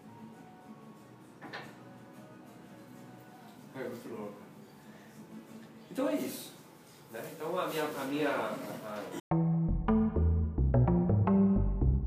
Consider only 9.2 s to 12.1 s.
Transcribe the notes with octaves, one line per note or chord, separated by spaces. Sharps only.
E3
F1
A3
E2
C2
B2
F3
G#2
G3
G1
C2